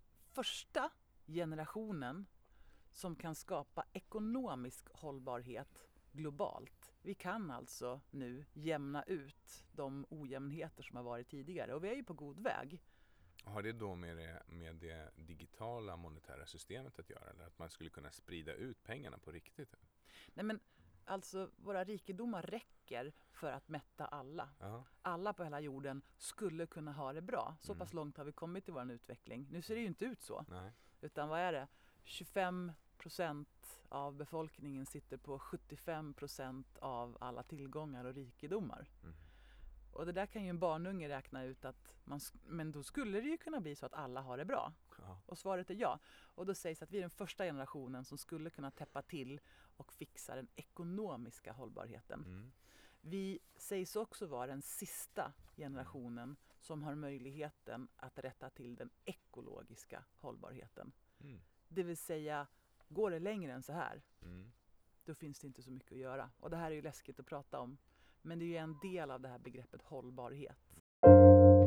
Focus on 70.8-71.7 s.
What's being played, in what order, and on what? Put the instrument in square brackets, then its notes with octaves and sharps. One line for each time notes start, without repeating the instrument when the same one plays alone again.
[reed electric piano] F#2 D4 A#4 C5 F5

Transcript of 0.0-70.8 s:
första generationen som kan skapa ekonomisk hållbarhet globalt. Vi kan alltså nu jämna ut de ojämnheter som har varit tidigare och vi är ju på god väg. Har det då med det, med det digitala monetära systemet att göra? Eller att man skulle kunna sprida ut pengarna på riktigt? Nej men alltså våra rikedomar räcker för att mätta alla. Ja. Alla på hela jorden skulle kunna ha det bra. Så Mm. pass långt har vi kommit i vår utveckling. Nu ser det ju inte ut så. Nej. Utan vad är det? 25 procent av befolkningen sitter på 75 procent av alla tillgångar och rikedomar. Mm. Och det där kan ju en barnunge räkna ut att man, men då skulle det ju kunna bli så att alla har det bra. Ja. Och svaret är ja. Och då sägs att vi är den första generationen som skulle kunna täppa till och fixa den ekonomiska hållbarheten. Mm. Vi sägs också vara den sista generationen som har möjligheten att rätta till den ekologiska hållbarheten. Mm. Det vill säga, går det längre än så här, Mm. då finns det inte så mycket att göra. Och det här är ju läskigt att prata om. Men det är ju en del av det här begreppet hållbarhet.